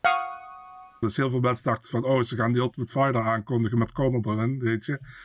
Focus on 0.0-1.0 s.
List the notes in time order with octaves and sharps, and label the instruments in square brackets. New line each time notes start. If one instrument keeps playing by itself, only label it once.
[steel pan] F5 [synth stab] F#5 C#6 D#6